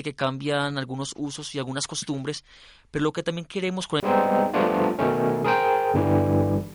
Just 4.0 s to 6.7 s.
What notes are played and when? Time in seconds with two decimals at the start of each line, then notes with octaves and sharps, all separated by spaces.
4.03 G3 G#3 B3 C4 D#4
4.54 F3 G3 A3 B3 D4 F4
4.99 B2 D#3 A3 C#4
5.44 G#4 A#4 C5 G5
5.94 G1 D3 E3 G3